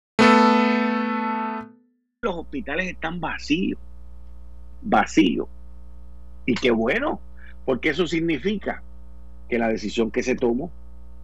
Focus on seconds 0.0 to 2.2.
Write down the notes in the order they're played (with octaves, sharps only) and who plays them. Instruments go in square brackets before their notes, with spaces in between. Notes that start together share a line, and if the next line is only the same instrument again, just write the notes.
[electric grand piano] A3 B3 A4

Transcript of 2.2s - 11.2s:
Los hospitales están vacíos. Vacíos. Y qué bueno, porque eso significa que la decisión que se tomó